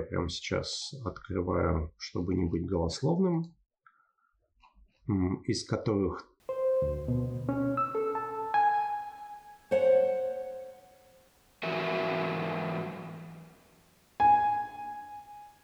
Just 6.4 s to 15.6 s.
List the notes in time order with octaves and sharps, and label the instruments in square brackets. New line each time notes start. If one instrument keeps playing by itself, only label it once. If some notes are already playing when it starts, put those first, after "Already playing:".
[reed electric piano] C5
D2
B2
C#4
E6
A4
A5
G#5
[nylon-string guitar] C5 C#5 F#5
[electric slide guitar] G#2 E3 F#3 F#4 A#4 E5
[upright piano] G#5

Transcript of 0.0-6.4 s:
прямо сейчас открываю, чтобы не быть голословным, из которых